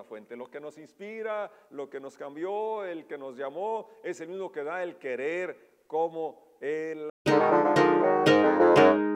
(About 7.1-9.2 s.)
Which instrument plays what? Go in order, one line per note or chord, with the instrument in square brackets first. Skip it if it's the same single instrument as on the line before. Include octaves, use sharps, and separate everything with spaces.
[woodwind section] D3 [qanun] G#3 D#4 A#4
[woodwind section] B2 D#3
D3 F3
D3 F3
[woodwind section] D3 F3 [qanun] G#3 D#4 A#4
[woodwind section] D#3 F#3
[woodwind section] G#2 [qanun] G#3 D#4 A#4
[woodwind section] F2
F2
[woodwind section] F#2 [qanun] G#3 D#4 A#4